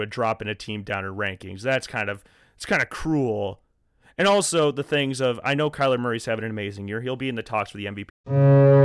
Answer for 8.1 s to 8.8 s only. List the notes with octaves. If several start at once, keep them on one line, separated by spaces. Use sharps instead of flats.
C#3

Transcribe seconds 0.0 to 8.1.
a dropping a team down in rankings. That's kind of it's kind of cruel. And also the things of I know Kyler Murray's having an amazing year. He'll be in the talks for the MVP.